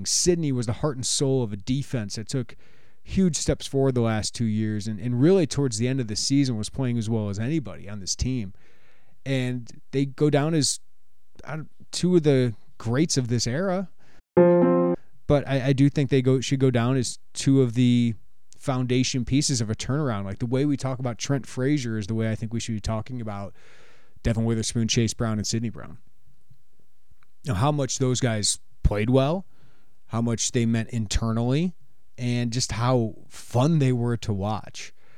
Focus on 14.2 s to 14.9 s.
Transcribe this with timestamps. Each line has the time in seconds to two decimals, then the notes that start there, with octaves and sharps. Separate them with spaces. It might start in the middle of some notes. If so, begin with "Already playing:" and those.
14.37 F3
14.62 C4